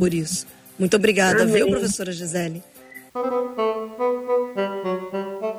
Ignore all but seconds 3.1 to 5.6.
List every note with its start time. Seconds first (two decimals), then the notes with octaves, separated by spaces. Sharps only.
3.15 B3
3.23 C4
3.31 B3
3.58 A3
4.00 B3
4.28 B3
4.57 G3
4.84 F#3
5.13 G3
5.42 A3